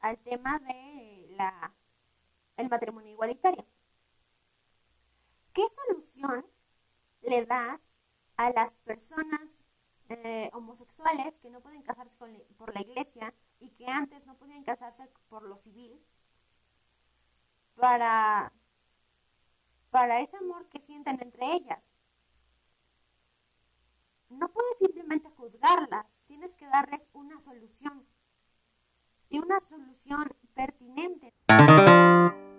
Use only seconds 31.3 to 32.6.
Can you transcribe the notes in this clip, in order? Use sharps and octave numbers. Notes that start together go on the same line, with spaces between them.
A2
D3
D#3
G3
F3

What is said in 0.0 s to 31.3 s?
al tema de la, el matrimonio igualitario. ¿Qué solución le das a las personas eh, homosexuales que no pueden casarse por la iglesia y que antes no podían casarse por lo civil para, para ese amor que sienten entre ellas. No puedes simplemente juzgarlas, tienes que darles una solución. Y una solución pertinente,